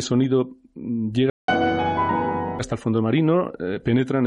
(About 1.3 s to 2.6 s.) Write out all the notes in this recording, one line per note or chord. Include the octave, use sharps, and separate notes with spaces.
F#1 F#2 E3 B3 F#5
G#5
B5
F#1 F#2 E3 B3 A#5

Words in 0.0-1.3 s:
sonido llega